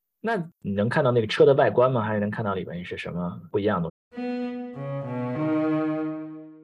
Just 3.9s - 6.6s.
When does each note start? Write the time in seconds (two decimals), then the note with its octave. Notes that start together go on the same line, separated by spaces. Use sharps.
4.13 B3
4.75 C#3
5.05 B2
5.35 D#3